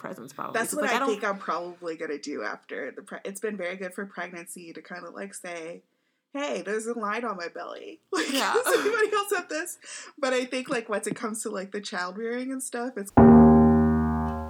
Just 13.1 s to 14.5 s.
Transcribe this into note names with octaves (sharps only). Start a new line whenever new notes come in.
D#2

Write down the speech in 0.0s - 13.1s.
presence probably. That's what like, I, I think I'm probably gonna do after the pre- it's been very good for pregnancy to kind of like say hey, there's a line on my belly. Like, yeah. does anybody else have this? But I think like once it comes to like the child rearing and stuff, it's